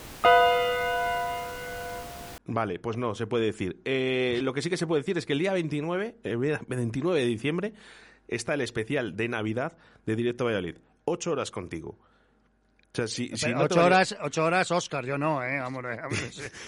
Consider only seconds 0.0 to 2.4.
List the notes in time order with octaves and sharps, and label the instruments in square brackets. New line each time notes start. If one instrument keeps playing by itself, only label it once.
[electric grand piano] B4 F5 D#6